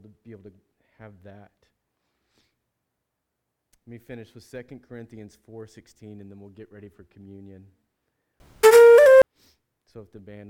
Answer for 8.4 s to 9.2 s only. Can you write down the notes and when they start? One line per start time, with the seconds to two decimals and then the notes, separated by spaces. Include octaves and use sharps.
8.63 A4
8.72 A#4
8.98 D5
9.06 C5